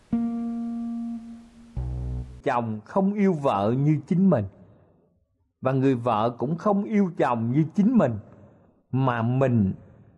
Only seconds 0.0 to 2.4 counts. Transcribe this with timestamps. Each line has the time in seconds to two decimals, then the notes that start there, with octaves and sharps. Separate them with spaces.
0.13 A#3
1.77 B1